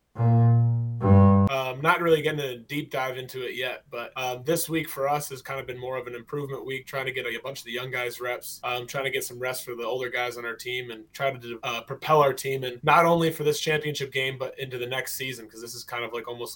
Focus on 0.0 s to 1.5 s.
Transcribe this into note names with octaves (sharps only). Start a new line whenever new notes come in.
A#2
G2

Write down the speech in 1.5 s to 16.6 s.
Um, not really getting a deep dive into it yet, but um, this week for us has kind of been more of an improvement week, trying to get a, a bunch of the young guys reps, um, trying to get some rest for the older guys on our team, and try to uh, propel our team, and not only for this championship game, but into the next season because this is kind of like almost